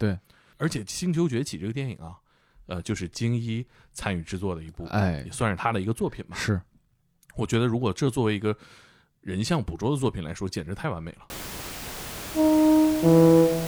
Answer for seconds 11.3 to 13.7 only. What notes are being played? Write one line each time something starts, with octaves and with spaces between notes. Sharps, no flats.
D#4
E3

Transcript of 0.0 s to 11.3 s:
对，而且《星球崛起》这个电影啊，呃，就是精一参与制作的一部，哎也算是他的一个作品吧。是，我觉得如果这作为一个人像捕捉的作品来说，简直太完美了。